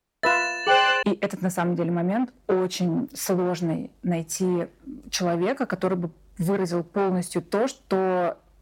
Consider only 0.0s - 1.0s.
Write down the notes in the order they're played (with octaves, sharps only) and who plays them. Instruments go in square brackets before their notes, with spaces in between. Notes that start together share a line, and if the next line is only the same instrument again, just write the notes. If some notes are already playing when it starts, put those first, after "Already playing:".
[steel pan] F4 B4 E5 [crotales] A6 E7
[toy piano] G#4 G5 [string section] C5 D5 F#6